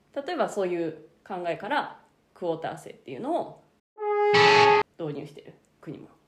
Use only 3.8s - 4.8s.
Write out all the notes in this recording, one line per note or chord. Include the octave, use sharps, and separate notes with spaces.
G#4
C#4 A4